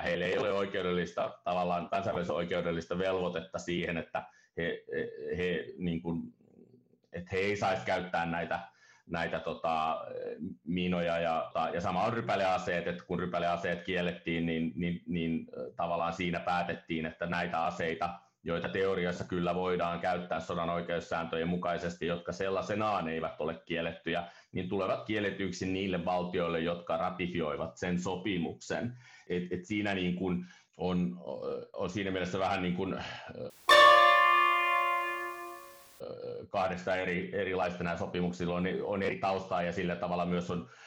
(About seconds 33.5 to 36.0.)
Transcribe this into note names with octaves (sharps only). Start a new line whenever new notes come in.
F4 C#5 D5 C#6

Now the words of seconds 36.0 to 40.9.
kahdesta eri, erilaista nämä sopimukset on, on eri taustaa ja sillä tavalla myös on,